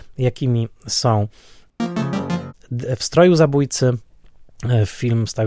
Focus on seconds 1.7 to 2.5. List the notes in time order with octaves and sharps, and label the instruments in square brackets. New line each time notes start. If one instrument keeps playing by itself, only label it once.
[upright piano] F3 [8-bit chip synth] A#3
[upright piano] C#3 [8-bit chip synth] A3
[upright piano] F#1 [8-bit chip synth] G3
[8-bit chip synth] F3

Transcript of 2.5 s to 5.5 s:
W stroju zabójcy, E, film